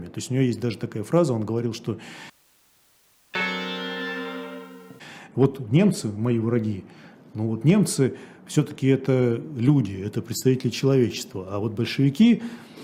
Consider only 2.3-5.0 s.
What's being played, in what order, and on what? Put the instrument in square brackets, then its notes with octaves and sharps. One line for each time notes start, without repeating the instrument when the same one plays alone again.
[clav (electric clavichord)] F#3 A4 [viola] C4 A#4 [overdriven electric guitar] D5 A5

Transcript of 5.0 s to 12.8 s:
вот немцы, мои враги, ну вот немцы все-таки это люди, это представители человечества, а вот большевики